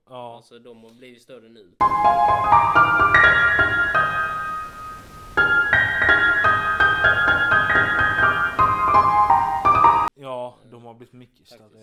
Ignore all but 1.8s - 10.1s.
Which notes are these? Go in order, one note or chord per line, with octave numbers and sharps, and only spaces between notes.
G#5 C6
F5 G#5
G#5 C6
D#6
A#5 D6
D6 F6
D6 F6
A#6
F6 G#6
F6 G#6
D#6 G6
F6 G#6
G6 A#6
A#6
F6 G#6
D#6 G6
D#6 G6
F6 G#6
F6 G#6
D#6 G6
A#6
F6 G#6
D#6 G6
G6
D6 F6
C6 D#6
D6
G#5 C6
G5 A#5
D6
D#6
A#5 D6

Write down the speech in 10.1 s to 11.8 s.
ja de har blivit mycket större Faktiskt.